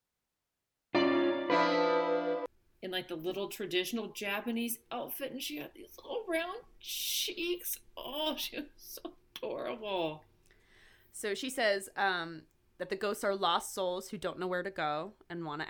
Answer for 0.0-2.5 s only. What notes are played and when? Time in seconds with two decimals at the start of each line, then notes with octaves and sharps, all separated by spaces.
0.95 C#4 D#4 F4 D5
1.50 F3 D4 E4 B4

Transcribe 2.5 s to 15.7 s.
in like the little traditional Japanese outfit, and she had these little round cheeks. Oh, she was so adorable. So she says um, that the ghosts are lost souls who don't know where to go and want to